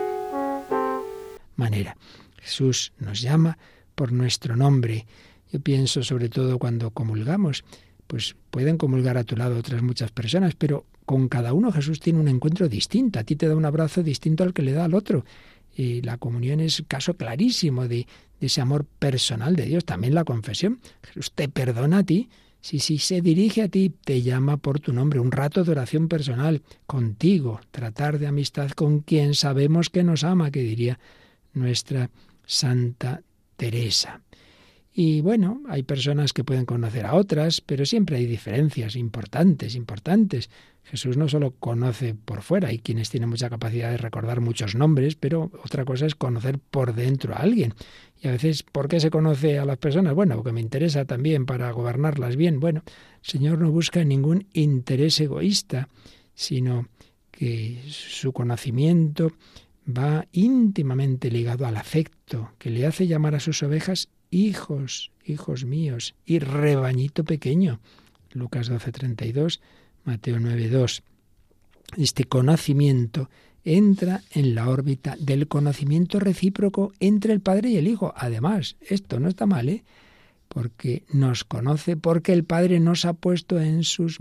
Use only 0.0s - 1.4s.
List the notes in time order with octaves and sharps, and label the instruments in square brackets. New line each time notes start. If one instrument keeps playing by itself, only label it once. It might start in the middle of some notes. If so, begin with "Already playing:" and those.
Already playing: [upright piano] F#4 G#4
[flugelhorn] C#4
[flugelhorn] C4 [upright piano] G4 A4